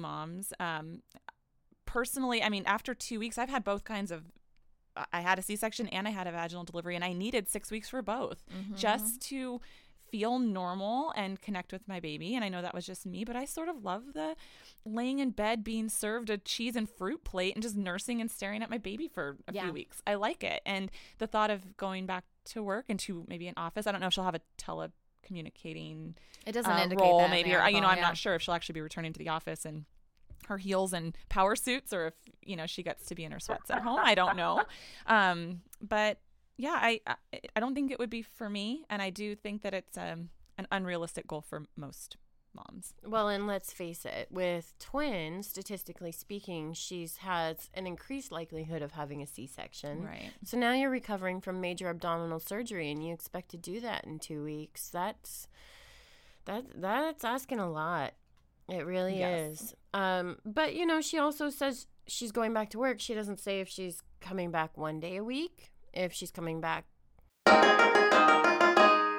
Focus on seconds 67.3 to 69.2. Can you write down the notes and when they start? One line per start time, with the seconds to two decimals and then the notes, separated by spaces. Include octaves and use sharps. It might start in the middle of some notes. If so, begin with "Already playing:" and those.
67.47 G#3 C4 D#4 A#4
67.63 G#4
67.79 A#4
67.95 G#4
68.11 D#3 C4 D#4 C5
68.28 A#4
68.44 F4
68.61 F4
68.77 G#3 D#4 G#4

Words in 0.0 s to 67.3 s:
moms. Um, personally, I mean, after two weeks, I've had both kinds of. I had a C section and I had a vaginal delivery, and I needed six weeks for both just to feel normal and connect with my baby. And I know that was just me, but I sort of love the laying in bed, being served a cheese and fruit plate, and just nursing and staring at my baby for a Yeah. few weeks. I like it. And the thought of going back to work and to maybe an office, I don't know if she'll have a telecommunicating It doesn't uh, indicate role, that maybe, or you know, I'm yeah. not sure if she'll actually be returning to the office and her heels and power suits, or if you know she gets to be in her sweats at home. I don't know, um, but yeah, I, I I don't think it would be for me, and I do think that it's um, an unrealistic goal for most moms. Well, and let's face it, with twins, statistically speaking, she's has an increased likelihood of having a C-section. Right. So now you're recovering from major abdominal surgery, and you expect to do that in two weeks. That's that that's asking a lot. It really Yes. is. Um, but you know, she also says she's going back to work. She doesn't say if she's coming back one day a week, if she's coming back